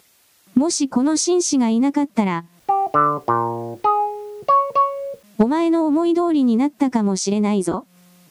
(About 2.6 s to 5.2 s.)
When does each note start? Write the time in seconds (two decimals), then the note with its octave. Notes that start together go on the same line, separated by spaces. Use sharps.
2.69 G4
2.94 D3
3.28 A#2
3.84 G#4
4.48 C#5
4.75 C#5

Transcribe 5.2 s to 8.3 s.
お前の思い通りになったかもしれないぞ。